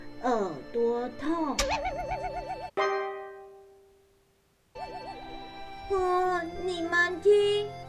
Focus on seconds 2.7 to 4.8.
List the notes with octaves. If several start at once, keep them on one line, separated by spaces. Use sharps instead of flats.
G4 D#5 C6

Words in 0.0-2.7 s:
耳朵痛。